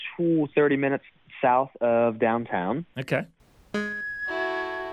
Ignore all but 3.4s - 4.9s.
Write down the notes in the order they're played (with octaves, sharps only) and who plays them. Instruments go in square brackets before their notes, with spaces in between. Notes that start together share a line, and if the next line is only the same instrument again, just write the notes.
[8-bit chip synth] G#3 [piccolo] G#6
[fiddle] A3 E4 [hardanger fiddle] F#4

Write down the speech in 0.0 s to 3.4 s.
two, 30 minutes south of downtown, Okay.